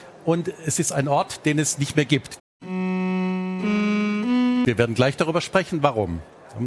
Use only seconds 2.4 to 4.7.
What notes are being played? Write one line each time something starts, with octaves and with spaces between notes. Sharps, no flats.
F#3
G#3
B3